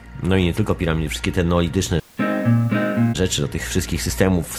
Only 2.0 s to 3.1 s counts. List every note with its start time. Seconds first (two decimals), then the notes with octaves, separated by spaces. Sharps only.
2.19 G#3 C4 D#4
2.45 A#2
2.71 G#3 C4 D#4
2.97 A#2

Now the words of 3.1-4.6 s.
rzeczy, do tych wszystkich systemów